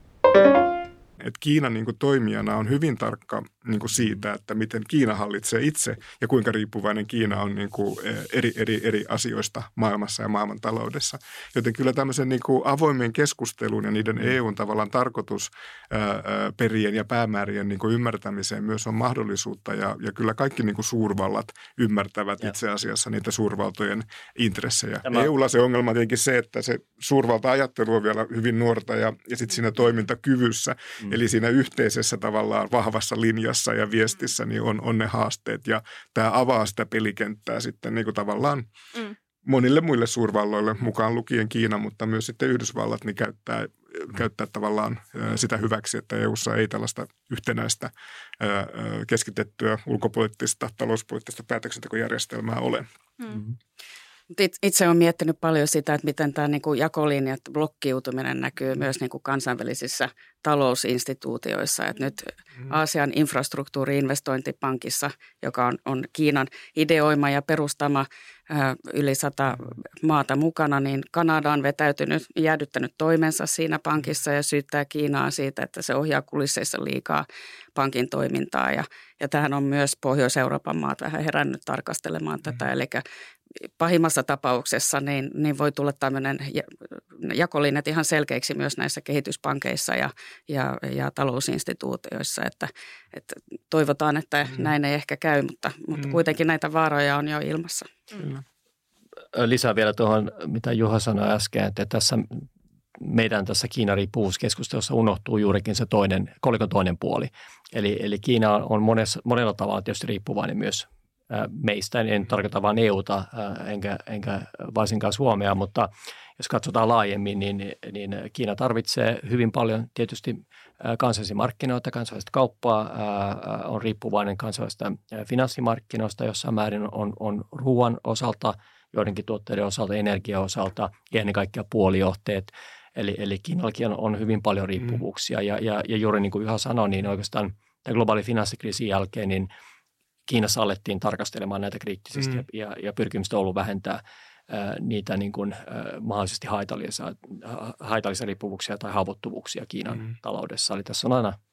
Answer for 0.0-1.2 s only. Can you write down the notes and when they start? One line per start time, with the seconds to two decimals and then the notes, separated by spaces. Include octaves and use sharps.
0.24 C5
0.34 G3
0.45 C#4
0.55 F4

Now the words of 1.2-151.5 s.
Että Kiina niin kuin toimijana on hyvin tarkka niin kuin siitä, että miten Kiina hallitsee itse ja kuinka riippuvainen Kiina on niin kuin e, eri, eri, eri asioista maailmassa ja maailman taloudessa. Joten kyllä tämmöisen niin kuin avoimen keskustelun ja niiden EUn tavallaan tarkoitusperien ja päämäärien niin kuin ymmärtämiseen myös on mahdollisuutta ja, ja kyllä kaikki niin kuin suurvallat ymmärtävät ja. itse asiassa niitä suurvaltojen intressejä. Tämä... EUlla se ongelma on tietenkin se, että se suurvalta-ajattelu on vielä hyvin nuorta ja, ja sitten siinä toimintakyvyssä, mm. eli siinä yhteisessä tavallaan vahvassa linjassa ja viestissä niin on, on ne haasteet ja tämä avaa sitä pelikenttää sitten niin kuin tavallaan mm. monille muille suurvalloille, mukaan lukien Kiina, mutta myös sitten Yhdysvallat, niin käyttää, käyttää tavallaan sitä hyväksi, että EUssa ei tällaista yhtenäistä keskitettyä ulkopoliittista, talouspoliittista päätöksentekojärjestelmää ole. Mm. Itse olen miettinyt paljon sitä, että miten tämä niin kuin jakolinjat, blokkiutuminen näkyy myös niin kuin kansainvälisissä talousinstituutioissa. Että nyt mm. Aasian infrastruktuuriinvestointipankissa, joka on, on Kiinan ideoima ja perustama yli sata maata mukana, niin Kanada on vetäytynyt, jäädyttänyt toimensa siinä pankissa ja syyttää Kiinaa siitä, että se ohjaa kulisseissa liikaa pankin toimintaa. Ja, ja tähän on myös Pohjois-Euroopan maat vähän herännyt tarkastelemaan tätä. Mm. Eli pahimmassa tapauksessa niin, niin voi tulla tämmöinen jakolinjat ihan selkeiksi myös näissä kehityspankeissa ja, ja, ja talousinstituutioissa, että, että toivotaan, että mm. näin ei ehkä käy, mutta, mutta mm. kuitenkin näitä vaaroja on jo ilmassa. Mm. Lisää vielä tuohon, mitä Juha sanoi äsken, että tässä meidän tässä Kiina-riippuvuuskeskustelussa unohtuu juurikin se toinen, kolikon toinen puoli. Eli, eli Kiina on monessa, monella tavalla tietysti riippuvainen myös meistä, en tarkoita vain EUta enkä, enkä varsinkaan Suomea, mutta jos katsotaan laajemmin, niin, niin Kiina tarvitsee hyvin paljon tietysti kansallisia markkinoita, kansallista kauppaa, on riippuvainen kansallisista finanssimarkkinoista, jossa määrin on, on ruoan osalta, joidenkin tuotteiden osalta, energian osalta ja ennen kaikkea puolijohteet. Eli, eli Kiinallakin on, hyvin paljon riippuvuuksia ja, ja, ja juuri niin kuin Juha sanoi, niin oikeastaan tämän globaalin finanssikriisin jälkeen niin– Kiinassa alettiin tarkastelemaan näitä kriittisesti mm. ja, ja pyrkimystä on ollut vähentää ää, niitä niin kuin, mahdollisesti haitallisia, haitallisia riippuvuuksia tai haavoittuvuuksia Kiinan mm. taloudessa. Eli tässä on aina